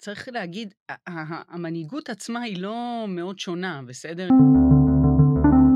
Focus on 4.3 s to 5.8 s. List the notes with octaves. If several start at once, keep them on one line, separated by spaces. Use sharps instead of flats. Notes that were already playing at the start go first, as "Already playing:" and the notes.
Already playing: C4
D3
D2
D3
D2
D3
D3
D2
D4
C4